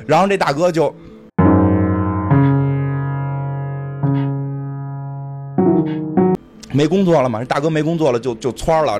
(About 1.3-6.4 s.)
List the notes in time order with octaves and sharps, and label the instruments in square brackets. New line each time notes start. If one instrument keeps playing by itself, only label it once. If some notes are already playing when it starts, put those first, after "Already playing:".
[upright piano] F#2
G#2
C#3
C#3
F#3
E3
D#3
F#3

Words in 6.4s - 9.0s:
没工作了嘛，这大哥没工作了就就窜了。